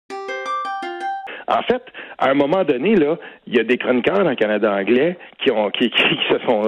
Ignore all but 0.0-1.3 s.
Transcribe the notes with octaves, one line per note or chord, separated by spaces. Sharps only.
G4
C5
D6
G5
F4
G5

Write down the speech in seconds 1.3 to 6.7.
en fait, à un moment donné, là, il y a des chroniqueurs dans le Canada anglais qui ont qui, qui, se sont